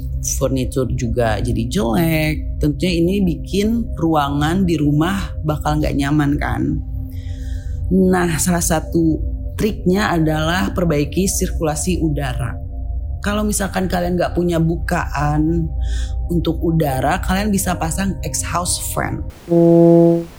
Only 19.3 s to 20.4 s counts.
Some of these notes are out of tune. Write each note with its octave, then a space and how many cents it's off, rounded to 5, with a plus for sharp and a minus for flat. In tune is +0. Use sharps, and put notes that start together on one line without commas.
E3 +40